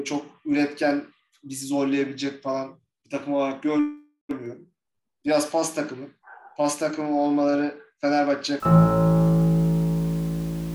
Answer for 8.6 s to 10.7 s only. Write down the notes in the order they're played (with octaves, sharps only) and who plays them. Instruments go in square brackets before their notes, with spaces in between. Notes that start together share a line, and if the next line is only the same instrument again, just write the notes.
[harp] A1 E6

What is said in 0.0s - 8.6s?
çok üretken bizi zorlayabilecek falan takım olarak görmüyorum. Biraz pas takımı. Pas takımı olmaları Fenerbahçe'ye